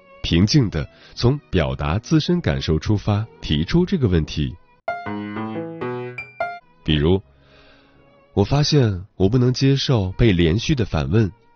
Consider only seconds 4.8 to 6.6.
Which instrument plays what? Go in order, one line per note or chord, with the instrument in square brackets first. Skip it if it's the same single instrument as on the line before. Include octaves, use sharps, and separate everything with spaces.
[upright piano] F5
G#2
A2
E3
B2
D7
F5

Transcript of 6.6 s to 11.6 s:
比如，我发现我不能接受被连续的反问，